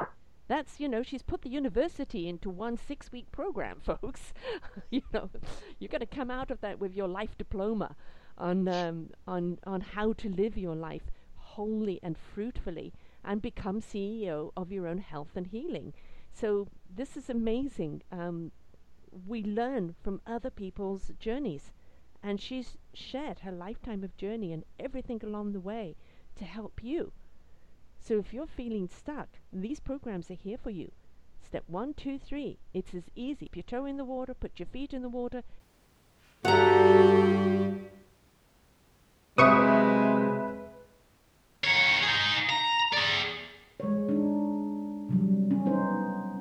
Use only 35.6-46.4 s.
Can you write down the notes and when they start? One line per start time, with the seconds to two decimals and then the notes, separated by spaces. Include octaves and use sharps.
36.45 G2 G3 F#4 G4 A4 F#5 A#5
39.38 C3 F#3 G#3 C4 B4 E5 C#6 D#6
41.64 D#3 C#5
42.03 D#4 G#4
42.50 A#5
42.93 G#4 D5
43.80 G#3 C#5
44.09 D4 D#4
45.09 C3 F#3 G3
45.51 C#4
45.66 B3 D#4 C5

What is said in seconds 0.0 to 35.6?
That's you know she's put the university into one six-week program, folks. you know, you're going to come out of that with your life diploma on um, on on how to live your life wholly and fruitfully and become CEO of your own health and healing. So this is amazing. Um, we learn from other people's journeys, and she's shared her lifetime of journey and everything along the way to help you. So if you're feeling stuck, these programs are here for you. Step one, two, three. It's as easy. Put your toe in the water, put your feet in the water,